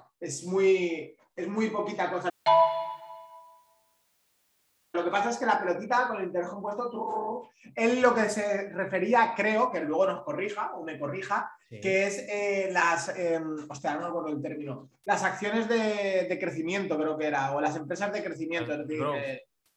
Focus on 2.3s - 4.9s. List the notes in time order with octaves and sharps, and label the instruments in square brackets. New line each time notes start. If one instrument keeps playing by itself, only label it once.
[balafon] E5 A5 B5